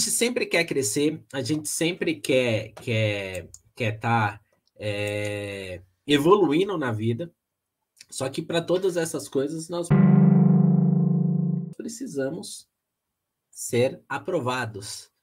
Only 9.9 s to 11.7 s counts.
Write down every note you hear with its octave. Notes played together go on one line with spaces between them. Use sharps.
D3 F3 G3